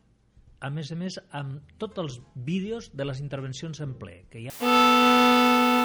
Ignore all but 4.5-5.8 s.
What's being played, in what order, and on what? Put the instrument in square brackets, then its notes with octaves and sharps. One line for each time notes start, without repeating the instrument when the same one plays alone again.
[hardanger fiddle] B3 A4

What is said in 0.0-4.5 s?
A més a més, amb tots els vídeos de les intervencions en ple, que hi